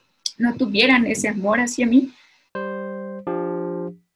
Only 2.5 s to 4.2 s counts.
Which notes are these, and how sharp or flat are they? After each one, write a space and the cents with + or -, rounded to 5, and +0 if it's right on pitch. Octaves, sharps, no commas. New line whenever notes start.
G3 +0 C5 +0
F3 +0 D4 +0 G4 +25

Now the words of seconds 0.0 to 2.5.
no tuvieran ese amor hacia mí.